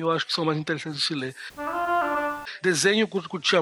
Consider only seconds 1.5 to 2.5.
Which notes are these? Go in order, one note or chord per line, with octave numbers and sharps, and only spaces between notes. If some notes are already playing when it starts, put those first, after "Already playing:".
D4
E4
F4
F4
D4
D4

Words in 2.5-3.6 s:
Desenho eu cur- curtia